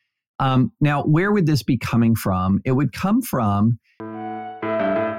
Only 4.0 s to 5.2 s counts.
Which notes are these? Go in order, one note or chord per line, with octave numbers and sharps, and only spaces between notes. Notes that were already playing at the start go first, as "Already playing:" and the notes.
Already playing: A2
F#5
A2 E5
G2
A2